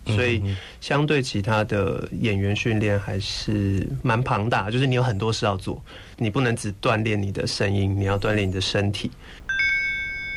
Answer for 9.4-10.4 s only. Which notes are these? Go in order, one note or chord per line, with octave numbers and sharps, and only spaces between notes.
G6
C#7
C#7